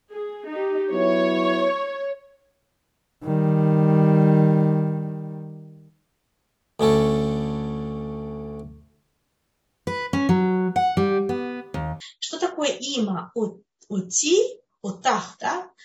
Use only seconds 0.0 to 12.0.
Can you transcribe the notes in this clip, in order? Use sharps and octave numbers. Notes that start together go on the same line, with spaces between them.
G#4
D#4 G4
F#3 B3 E4 C#5
D#3 G3
D2 D3 C#4 A4
B4
C#4
F#3
F#5
G3
B3
D#2